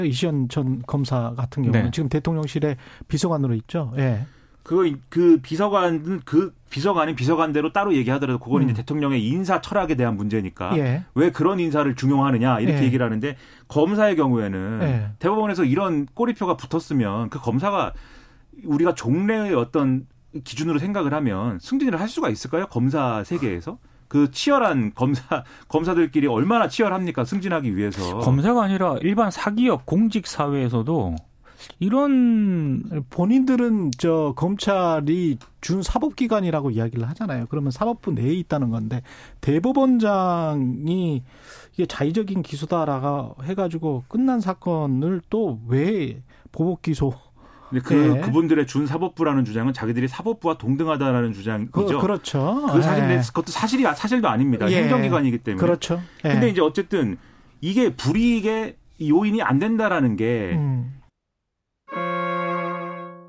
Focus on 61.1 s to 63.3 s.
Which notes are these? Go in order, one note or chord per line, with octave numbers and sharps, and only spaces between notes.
F3 C#5